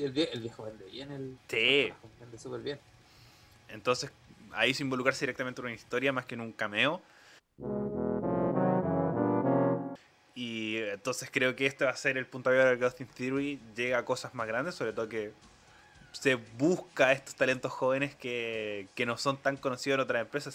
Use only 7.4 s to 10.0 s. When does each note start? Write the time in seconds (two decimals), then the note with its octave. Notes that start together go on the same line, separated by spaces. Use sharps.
7.59 C#2 B2 G#3
7.89 E2 B2 G#3
8.20 C2 A#2 F3 A3 C#4
8.50 C3 D#3 F#3
8.81 F#2 C#3 E3
9.12 A#2 G3 B3 D4
9.43 C3 F3 A#3 C#4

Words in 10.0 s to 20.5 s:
y entonces creo que este va a ser el punto de vista de Austin Theory. Llega a cosas más grandes, sobre todo que se busca a estos talentos jóvenes que, no son tan conocidos en otras empresas.